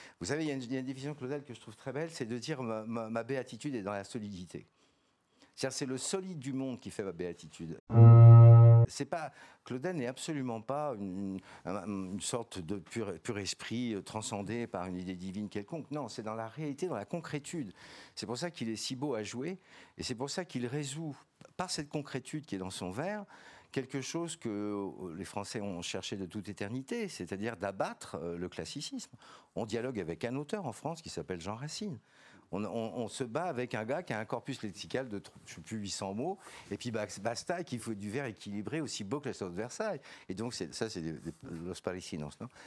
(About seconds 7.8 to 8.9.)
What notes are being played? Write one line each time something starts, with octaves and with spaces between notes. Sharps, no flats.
A#2